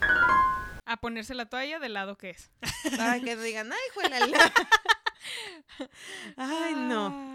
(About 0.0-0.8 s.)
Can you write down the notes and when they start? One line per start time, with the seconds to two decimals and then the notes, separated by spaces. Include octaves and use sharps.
0.02 G#6
0.09 F#6
0.16 F6
0.22 B5
0.29 C6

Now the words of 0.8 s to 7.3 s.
A ponerse la toalla del lado que es. Para que digan, ay, juela. Ay, no.